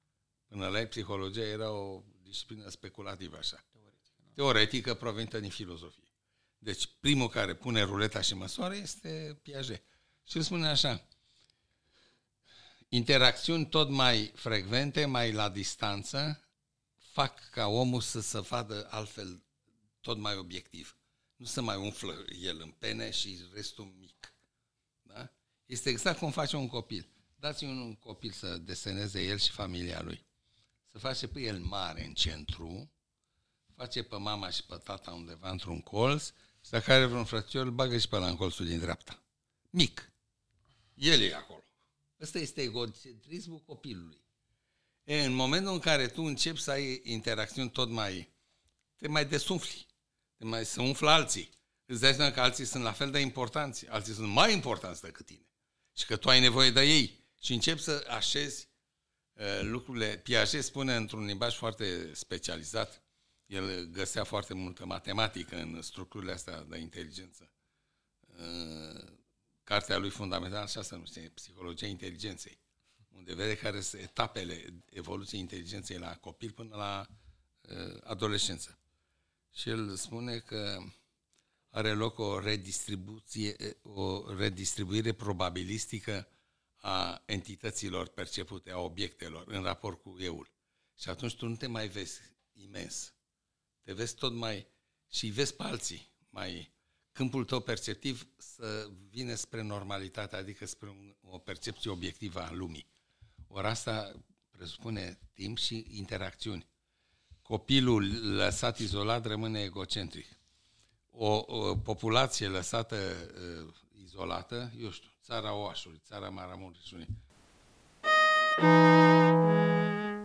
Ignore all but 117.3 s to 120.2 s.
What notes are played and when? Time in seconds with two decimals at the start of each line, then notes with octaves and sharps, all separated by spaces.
118.05 D#5
118.60 E3 D#4
119.45 G#3